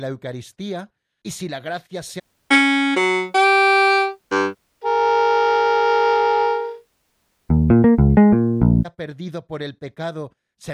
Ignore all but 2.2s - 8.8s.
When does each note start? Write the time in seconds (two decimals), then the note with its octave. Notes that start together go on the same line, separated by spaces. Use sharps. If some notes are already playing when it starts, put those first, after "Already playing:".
2.51 C#4
2.96 F#3
3.34 G4
4.31 G2
4.84 G#4 A#4
7.50 D#2
7.70 A#2
7.84 A#3
7.98 C#2
8.17 G#3
8.32 A#2
8.62 A#1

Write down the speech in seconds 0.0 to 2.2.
la Eucaristía, y si la gracia se